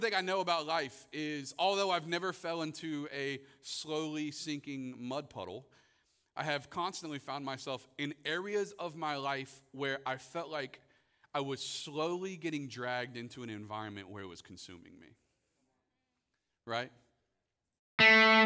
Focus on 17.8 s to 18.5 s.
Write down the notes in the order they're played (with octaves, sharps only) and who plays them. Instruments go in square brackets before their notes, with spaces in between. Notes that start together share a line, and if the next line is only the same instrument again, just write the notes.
[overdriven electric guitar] A3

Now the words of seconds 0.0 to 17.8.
thing I know about life is although I've never fell into a slowly sinking mud puddle, I have constantly found myself in areas of my life where I felt like I was slowly getting dragged into an environment where it was consuming me. Right?